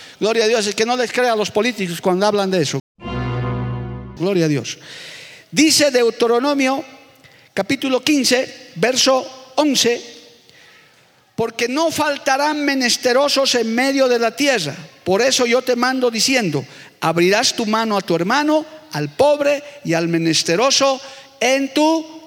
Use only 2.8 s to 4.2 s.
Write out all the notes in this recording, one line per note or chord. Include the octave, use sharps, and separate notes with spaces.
C2 B2 B3 F4